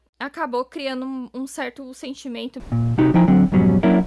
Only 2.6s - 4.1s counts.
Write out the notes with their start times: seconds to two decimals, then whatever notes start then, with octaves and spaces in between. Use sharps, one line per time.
2.72 A#2
2.98 C3 D#4 F#4 G4
3.14 F3 D#4 E4 G5 G#5 A#5
3.28 D3 F#3 C4
3.52 F2 G#2 B2 F#3 G3 C#4
3.83 F#3 A#3 C#4 D4 E4 A#4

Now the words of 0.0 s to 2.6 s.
acabou criando um, um, certo sentimento